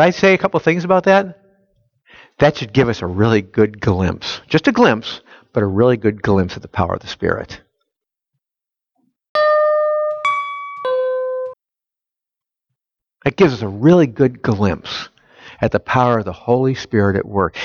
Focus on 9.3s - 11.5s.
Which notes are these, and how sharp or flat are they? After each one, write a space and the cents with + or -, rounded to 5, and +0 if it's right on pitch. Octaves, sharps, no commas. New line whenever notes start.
D#5 -45
C#6 +45
C5 -35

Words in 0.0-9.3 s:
I say a couple things about that? That should give us a really good glimpse. Just a glimpse, but a really good glimpse of the power of the Spirit.